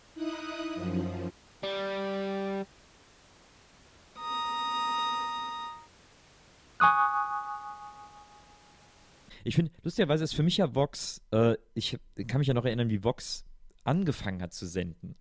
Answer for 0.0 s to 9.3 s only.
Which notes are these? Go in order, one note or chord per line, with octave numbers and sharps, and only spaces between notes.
D#4 E4 D#6 F#6
F#2 F3
G3
A#5 D#6
G#5 C#6 D#6 F#6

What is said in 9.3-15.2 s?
Ich finde, lustigerweise ist für mich ja Vox, äh, ich kann mich ja noch erinnern, wie Vox angefangen hat zu senden.